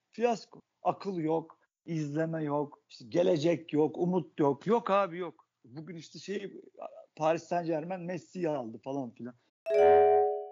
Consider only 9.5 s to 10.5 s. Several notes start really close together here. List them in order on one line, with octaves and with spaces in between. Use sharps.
E5 G#4 D5 F#5